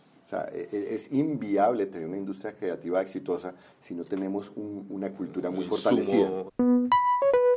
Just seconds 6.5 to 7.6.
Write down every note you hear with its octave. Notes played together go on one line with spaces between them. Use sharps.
B3
B5
C#5
B4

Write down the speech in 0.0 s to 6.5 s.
O sea, e, e, es inviable tener una industria creativa exitosa si no tenemos una cultura muy fortalecida.